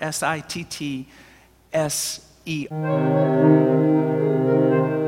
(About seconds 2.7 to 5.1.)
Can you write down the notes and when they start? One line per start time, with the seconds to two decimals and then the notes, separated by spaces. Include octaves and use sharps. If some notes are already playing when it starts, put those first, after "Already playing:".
Already playing: D#3
2.83 C5
2.88 C3 C#5
3.14 C3 C#5
3.40 D#3 D#4
3.66 D#3 C4
3.92 C3 D#4
4.18 C3 G#4
4.45 D#3 A#4
4.70 D#3 C5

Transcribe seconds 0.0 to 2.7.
S I T T S E